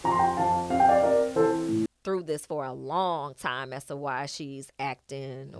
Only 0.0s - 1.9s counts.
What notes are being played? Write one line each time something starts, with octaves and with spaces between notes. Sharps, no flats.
F2 A#5
C6
G5 A#5
F2 F5 A5
C4 F5
G5
D5 F5
C4 A#4 D5
E3 A4 C5
A2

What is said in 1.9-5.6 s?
through this for a long time as to why she's acting mm-hmm.